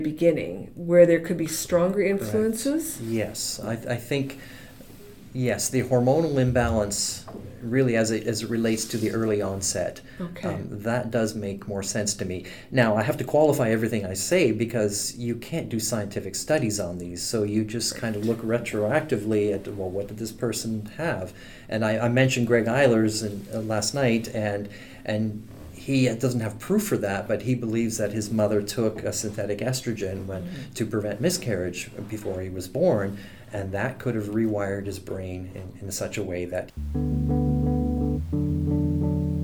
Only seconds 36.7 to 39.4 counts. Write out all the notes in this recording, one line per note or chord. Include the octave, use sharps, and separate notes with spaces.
D2
D3 B3
D2
D3 B3
D2
D3 B3
D2
D3 B3
E2
D3 F#3 D4
E2
D3 F#3 D4
E2
D3 F#3 D4